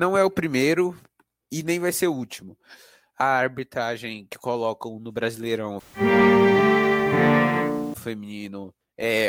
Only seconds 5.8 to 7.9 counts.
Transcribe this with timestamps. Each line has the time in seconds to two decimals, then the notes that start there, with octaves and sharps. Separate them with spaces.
5.99 A2 G3 A#3 G4
6.55 D3 A3
7.12 D3 F3 A#3